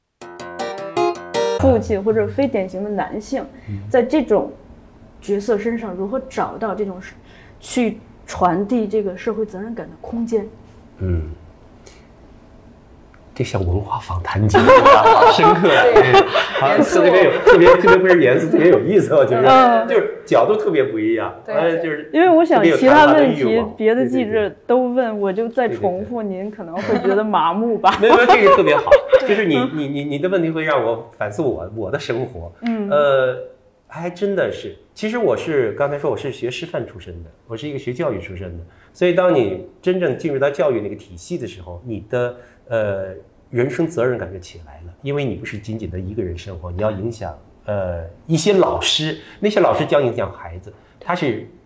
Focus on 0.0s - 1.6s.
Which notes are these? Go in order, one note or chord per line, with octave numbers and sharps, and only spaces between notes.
F2
F2
G3 G4 A#4
E3
F2 F4 G#4
F2
G3 G4 A#4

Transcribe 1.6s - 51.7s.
父亲或者非典型的男性，在这种角色身上如何找到这种去传递这个社会责任感的空间？嗯，这像文化访谈节目深刻，对，好严肃。特别有特别特别不是严肃，特别有意思，我觉得。嗯。就是角度特别不一样，对呃，就是因为我想有其他问题别的记者都问，我就再重复，您可能会觉得麻木吧？没有没有，这个特别好，就是你你你你的问题会让我反思我我的生活，嗯。呃，还真的是，其实我是刚才说我是学师范出身的，我是一个学教育出身的，所以当你真正进入到教育那个体系的时候，你的呃人生责任感就起来了，因为你不是仅仅的一个人生活，你要影响呃一些老师，那些老师将影响孩子，他是